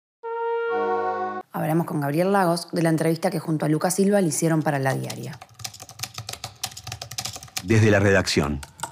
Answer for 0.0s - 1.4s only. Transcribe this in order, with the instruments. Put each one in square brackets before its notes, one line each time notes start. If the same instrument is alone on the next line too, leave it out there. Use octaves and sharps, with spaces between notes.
[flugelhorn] A#4
[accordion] G#2 F#4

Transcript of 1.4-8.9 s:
Hablamos con Gabriel Lagos de la entrevista que junto a Lucas Silva le hicieron para la diaria. Desde la redacción.